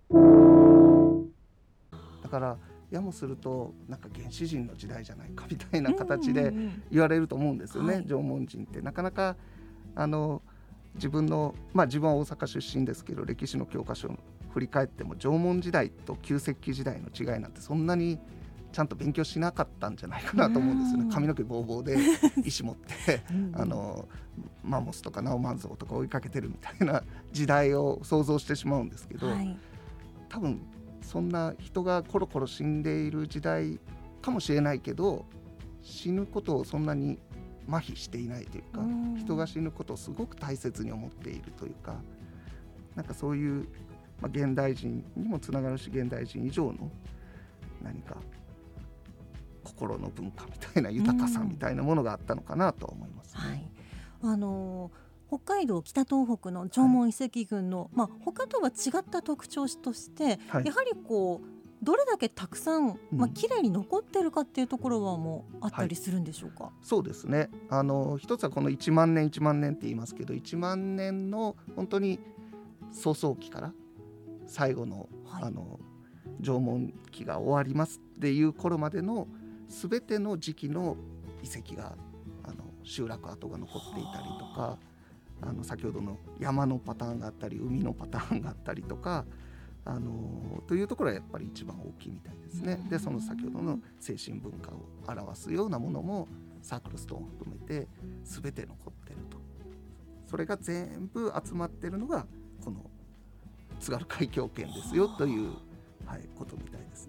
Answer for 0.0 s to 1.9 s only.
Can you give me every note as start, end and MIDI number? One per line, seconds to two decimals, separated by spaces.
0.13 1.25 41
0.13 1.25 50
0.13 1.25 64